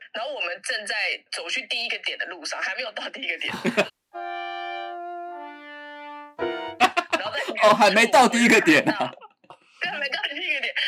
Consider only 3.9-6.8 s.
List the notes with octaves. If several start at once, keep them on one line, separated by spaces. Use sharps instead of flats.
F4 D5 G5
D4
G3 E4 F4 A#4 B4 F#5 A#5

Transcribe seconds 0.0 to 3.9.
然后我们正在走去第一个点的路上，还没有到第一个点，